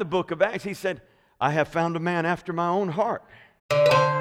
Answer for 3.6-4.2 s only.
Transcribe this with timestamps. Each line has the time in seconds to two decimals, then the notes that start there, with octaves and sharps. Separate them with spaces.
3.71 D3
3.86 B4
3.91 D3 C5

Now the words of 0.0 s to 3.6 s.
the book of Acts, He said, I have found a man after my own heart